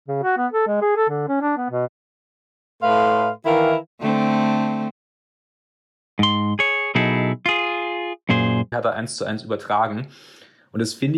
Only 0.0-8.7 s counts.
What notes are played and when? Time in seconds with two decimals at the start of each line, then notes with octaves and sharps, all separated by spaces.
0.08 C#3
0.23 F#4
0.37 B3
0.52 A4
0.67 G#3
0.82 G#4
0.97 A4
1.09 D3
1.28 C#4
1.42 D4
1.57 B3
1.70 B2
2.82 A2 A3 B4 F5 C6
3.45 D#3 E3 E4 A#4 F5
4.01 D3 A3 C4
6.19 G#2 C6
6.59 G#4 C#5
6.95 B2 F#3 D#4 E4 G#4 A4
7.46 F4 G#4
8.29 F#2 A#2 G#4 C5